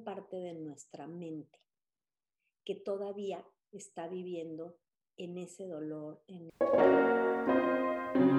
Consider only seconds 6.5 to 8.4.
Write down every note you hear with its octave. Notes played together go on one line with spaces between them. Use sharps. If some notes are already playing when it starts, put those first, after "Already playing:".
C#5
C#5
A#3 C#4 F#4 A#4 D#5
C4 F4 C5 D#5
C#3 F#3 C4